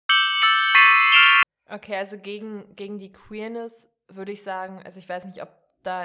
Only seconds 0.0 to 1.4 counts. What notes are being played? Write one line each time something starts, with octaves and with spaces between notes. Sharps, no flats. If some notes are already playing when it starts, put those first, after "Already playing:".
D6 E6 G6 C#7 F#7 G7
E6 A6 C#7 F#7
C#6 A6 B6 C7 D#7 E7
F6 C7 D7 E7 F7 G7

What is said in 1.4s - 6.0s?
Okay, also gegen, gegen die Queerness würde ich sagen, also ich weiß nicht, ob da